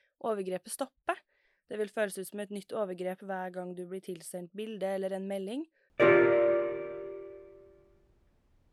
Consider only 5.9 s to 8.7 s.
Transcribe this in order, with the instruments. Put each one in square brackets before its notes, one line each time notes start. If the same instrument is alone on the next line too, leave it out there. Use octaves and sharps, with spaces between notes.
[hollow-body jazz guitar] F4 G4 A#4 D5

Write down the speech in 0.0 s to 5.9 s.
overgrepet stoppe. Det vil føles ut som et nytt overgrep hver gang du blir tilsendt bilde eller en melding,